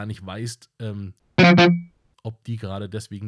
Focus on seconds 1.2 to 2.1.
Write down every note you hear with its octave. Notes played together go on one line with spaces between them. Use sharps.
F#3
F3
F3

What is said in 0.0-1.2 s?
nicht weißt, ähm,